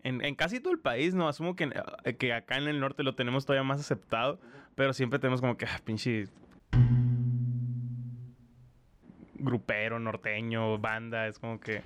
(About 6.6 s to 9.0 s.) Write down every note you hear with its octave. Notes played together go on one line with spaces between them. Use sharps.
B2 A#3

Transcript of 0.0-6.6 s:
En, en casi todo el país, ¿no? Asumo que, que acá en el norte lo tenemos todavía más aceptado. Pero siempre tenemos como que, ah, pinche